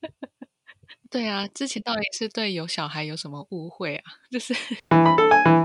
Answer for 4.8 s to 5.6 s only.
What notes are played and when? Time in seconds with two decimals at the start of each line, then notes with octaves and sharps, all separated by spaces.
4.91 E3
5.06 B5
5.18 A4
5.31 G#5
5.45 E3